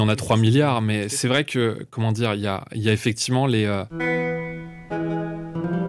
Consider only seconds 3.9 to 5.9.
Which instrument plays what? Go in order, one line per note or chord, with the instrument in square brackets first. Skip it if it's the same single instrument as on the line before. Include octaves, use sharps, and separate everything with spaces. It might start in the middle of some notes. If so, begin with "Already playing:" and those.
Already playing: [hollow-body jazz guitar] E3
[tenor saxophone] B3
[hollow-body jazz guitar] E3 [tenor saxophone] G#3
[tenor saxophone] G#3
[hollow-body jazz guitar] E3
F3
G3